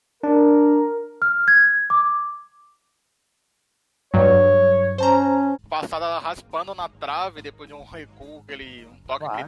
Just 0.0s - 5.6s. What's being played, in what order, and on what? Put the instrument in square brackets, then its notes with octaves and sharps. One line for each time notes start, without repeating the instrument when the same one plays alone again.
[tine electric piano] D4 [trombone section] A#4
[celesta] F6
G#6
D6
[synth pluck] G2 F#3 [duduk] C#5
[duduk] C#4 [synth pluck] C5 A5 A#5